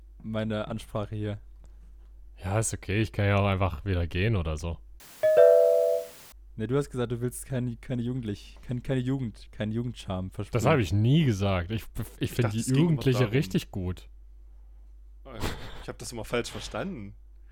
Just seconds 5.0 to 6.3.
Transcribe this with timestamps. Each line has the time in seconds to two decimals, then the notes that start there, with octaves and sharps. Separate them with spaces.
5.23 D#5
5.37 B4 D5 E5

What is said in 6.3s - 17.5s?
Ne, du hast gesagt, du willst keine, keine Jugendlich, keine, keine Jugend, keinen Jugendcharme Das versprechen. habe ich nie gesagt. Ich, ich finde die Jugendliche richtig gut. Ich habe das immer falsch verstanden.